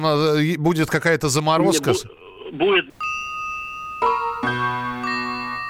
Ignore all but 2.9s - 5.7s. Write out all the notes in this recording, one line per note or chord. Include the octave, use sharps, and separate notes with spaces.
D#6 E7
A#4 B5 C#6 E6
B2 G6
D6 A#6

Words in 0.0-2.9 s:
э, будет какая-то заморозка? Бу- Будет,